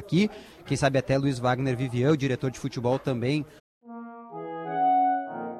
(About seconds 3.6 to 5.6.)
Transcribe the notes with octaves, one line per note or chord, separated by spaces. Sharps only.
A#3
E3 G#4
C#4 E5 F#5
F2 A#2 D#3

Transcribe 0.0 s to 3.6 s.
aqui. Quem sabe até Luiz Wagner Vivian, o diretor de futebol também